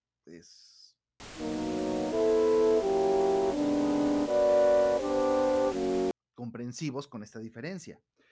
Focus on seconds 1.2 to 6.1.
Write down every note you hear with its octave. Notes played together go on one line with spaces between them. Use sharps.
B2 F#3 A#3 D#4
B3 E4 A4 C5
F#3 A#3 C#4 E4 G4
C3 D#3 G#3 B3 D4
A#3 C#4 F#4 B4 D5
B3 D4 G4 C5
F#3 A#3 C#4 F#4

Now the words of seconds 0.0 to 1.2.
pues,